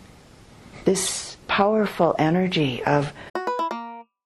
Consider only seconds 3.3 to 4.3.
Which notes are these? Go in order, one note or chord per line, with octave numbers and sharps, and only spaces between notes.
F#4
B4
E4
A#3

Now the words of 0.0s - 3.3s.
This powerful energy of